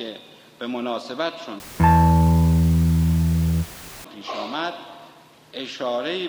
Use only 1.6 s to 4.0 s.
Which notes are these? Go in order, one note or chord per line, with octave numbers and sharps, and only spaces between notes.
E2 A5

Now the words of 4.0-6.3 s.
پیش آمد اشاره